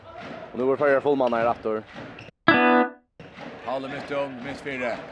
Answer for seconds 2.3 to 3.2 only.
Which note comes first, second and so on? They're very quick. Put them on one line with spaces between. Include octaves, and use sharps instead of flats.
E4 D4 B3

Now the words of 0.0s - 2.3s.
Och nu var förra fullmanna i rattor.